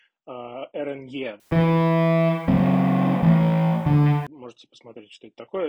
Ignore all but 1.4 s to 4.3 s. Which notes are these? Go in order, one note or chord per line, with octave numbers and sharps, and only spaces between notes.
E3
C#3 F#3 A#3 C4
E3 A3
D3